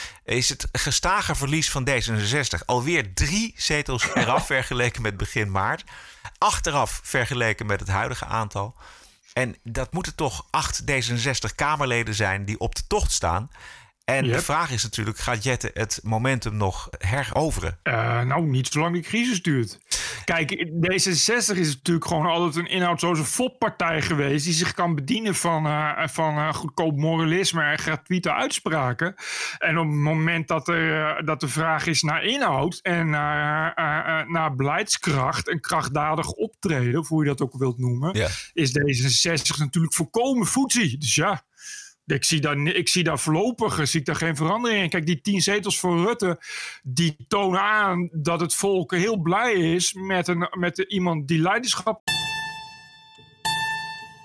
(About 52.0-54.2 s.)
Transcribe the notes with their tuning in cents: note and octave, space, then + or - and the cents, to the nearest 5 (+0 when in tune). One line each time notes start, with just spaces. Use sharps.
A5 +5
A5 +10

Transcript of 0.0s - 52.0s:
is het gestage verlies van D66. Alweer drie zetels eraf vergeleken met begin maart. Achteraf vergeleken met het huidige aantal. En dat moeten toch acht D66-Kamerleden zijn die op de tocht staan. En de vraag is natuurlijk, gaat Jette het momentum nog heroveren? Eh, nou, niet zolang die crisis duurt. Kijk, D66 is natuurlijk gewoon altijd een inhoudsloze foppartij geweest. die zich kan bedienen van, eh, van eh, goedkoop moralisme en gratuite uitspraken. En op het moment dat, er, dat de vraag is naar inhoud en naar, naar beleidskracht en krachtdadig optreden, of hoe je dat ook wilt noemen, Ja. is D66 natuurlijk volkomen voetzie. Dus ja. Ik zie, daar, ik zie daar voorlopig zie ik daar geen verandering in. Kijk, die tien zetels voor Rutte, die tonen aan dat het volk heel blij is met, een, met iemand die leiderschap